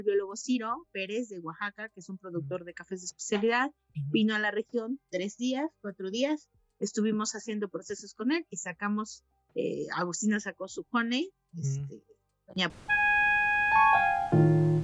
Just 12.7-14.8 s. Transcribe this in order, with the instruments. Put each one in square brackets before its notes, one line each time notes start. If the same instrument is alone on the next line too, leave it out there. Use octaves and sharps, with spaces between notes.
[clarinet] G#5
[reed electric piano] A5 C#6
F5 G5
A2 D#3 F4